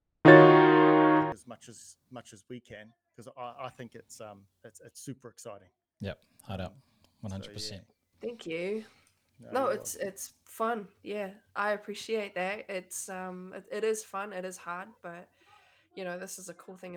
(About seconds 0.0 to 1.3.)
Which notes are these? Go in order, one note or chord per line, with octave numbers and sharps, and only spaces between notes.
D#3 D#4 F4 F#4 C#5 A6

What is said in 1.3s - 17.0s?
as much as much as we can because I, I think it's um it's it's super exciting. Yep, hard up, one hundred percent. Thank you. No, you're it's it's fun. Yeah, I appreciate that. It's um, it, it is fun. It is hard, but you know, this is a cool thing